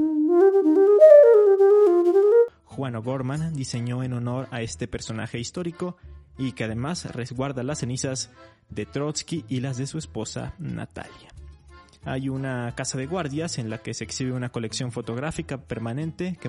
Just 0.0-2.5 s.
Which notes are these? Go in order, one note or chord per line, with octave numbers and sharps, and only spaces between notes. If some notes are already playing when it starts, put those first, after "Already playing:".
Already playing: D#4
F4
G4
G4
D#4
G4
G#4
D#5
D5
A#4
G#4
G4
G4
G#4
F4
F4
G4
G#4
A#4